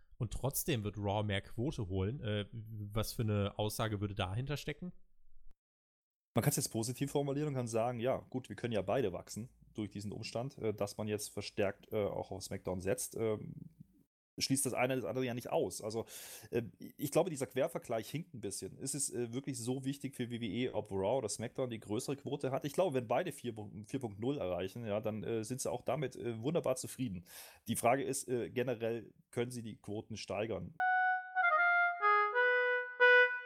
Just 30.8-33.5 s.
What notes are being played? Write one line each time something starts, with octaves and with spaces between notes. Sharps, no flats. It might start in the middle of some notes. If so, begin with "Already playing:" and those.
Already playing: F#5
F#5
F5
D#5
F5
G#4
B4
B4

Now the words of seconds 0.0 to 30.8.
und trotzdem wird Raw mehr Quote holen, äh, was für eine Aussage würde dahinter stecken? Man kann es jetzt positiv formulieren und kann sagen, ja, gut, wir können ja beide wachsen durch diesen Umstand, äh, dass man jetzt verstärkt äh, auch auf SmackDown setzt. Ähm, schließt das eine das andere ja nicht aus. Also äh, ich glaube, dieser Quervergleich hinkt ein bisschen. Ist es wirklich so wichtig für WWE, ob Raw oder SmackDown die größere Quote hat? Ich glaube, wenn beide 4.0 erreichen, ja, dann sind sie auch damit wunderbar zufrieden. Die Frage ist generell, können sie die Quoten steigern?